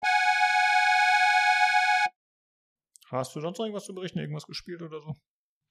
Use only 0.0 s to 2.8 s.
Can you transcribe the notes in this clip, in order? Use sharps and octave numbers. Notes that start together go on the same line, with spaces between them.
F#5 G#5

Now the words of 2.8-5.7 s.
Hast du sonst noch irgendwas zu berichten? Irgendwas gespielt oder so?